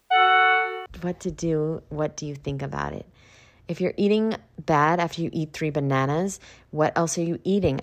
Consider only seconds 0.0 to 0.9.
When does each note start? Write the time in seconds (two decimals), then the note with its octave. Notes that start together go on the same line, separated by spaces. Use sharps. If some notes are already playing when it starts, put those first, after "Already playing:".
0.10 F#5
0.13 A4
0.17 F#4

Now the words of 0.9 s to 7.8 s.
what to do? What do you think about it? If you're eating bad after you eat three bananas, what else are you eating?